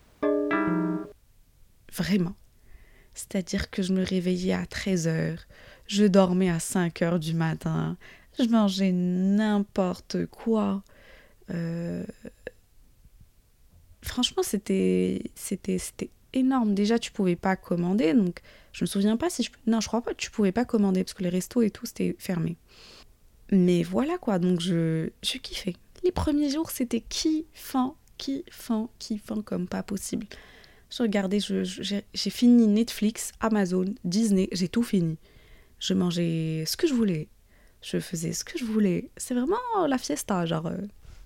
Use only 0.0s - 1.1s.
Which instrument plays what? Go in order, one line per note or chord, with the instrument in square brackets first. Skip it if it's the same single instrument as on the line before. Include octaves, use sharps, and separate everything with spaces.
[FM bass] D4 [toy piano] G#4 D5 D#5
[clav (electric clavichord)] G3 E4 [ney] D#4
[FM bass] F3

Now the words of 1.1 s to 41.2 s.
vraiment. C'est-à-dire que je me réveillais à 13h, je dormais à 5h du matin, Je mangeais n'importe quoi. Euh, franchement, c'était, c'était, c'était énorme. Déjà, tu pouvais pas commander, donc je me souviens pas si je... Non, je crois pas que tu pouvais pas commander, parce que les restos et tout, c'était fermé. Mais voilà quoi, donc je, je kiffais. Les premiers jours, c'était kiffant, kiffant, kiffant comme pas possible. Je regardais, j'ai fini Netflix, Amazon, Disney, j'ai tout fini. Je mangeais ce que je voulais. Je faisais ce que je voulais. C'est vraiment la fiesta, genre. Euh.